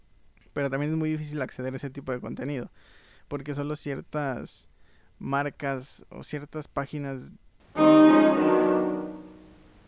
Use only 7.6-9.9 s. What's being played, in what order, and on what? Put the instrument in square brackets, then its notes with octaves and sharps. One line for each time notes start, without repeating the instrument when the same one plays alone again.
[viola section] D#3 G3 C4 D#4
F3 G#3 C#4
D#3 F#3 B3 D4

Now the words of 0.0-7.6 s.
Pero también es muy difícil acceder a ese tipo de contenido, porque solo ciertas marcas o ciertas páginas